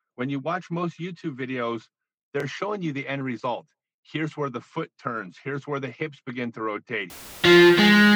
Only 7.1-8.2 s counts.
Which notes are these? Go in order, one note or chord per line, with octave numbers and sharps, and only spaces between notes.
F3
G#3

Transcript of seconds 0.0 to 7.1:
When you watch most YouTube videos, they're showing you the end result. Here's where the foot turns. Here's where the hips begin to rotate.